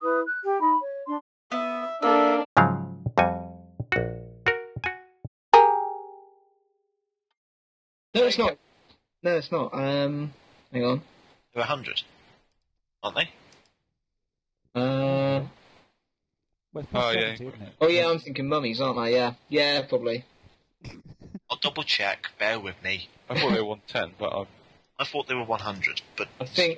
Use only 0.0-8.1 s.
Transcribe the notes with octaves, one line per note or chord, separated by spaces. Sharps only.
E4 B4 D#6
F#6
G4
D#4 B5
C#5
D4 C6
B3 E5
A#3 D4 A4 E5
G#2 C#3 F3 F#3 F5
F2 G3 F#4 G#5
A#1 F#4
F#4 A#4
F#4 G#5
G4 G#4 A#4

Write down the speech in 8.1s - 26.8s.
No, it's not. No, it's not. Um, hang on. They're 100, aren't they? Uh, Well, it's plus Oh, yeah. isn't it? oh yeah, I'm thinking mummies, aren't I? Yeah, yeah, probably. I'll double check. Bear with me. I thought they were 110, but I, I thought they were 100, but I think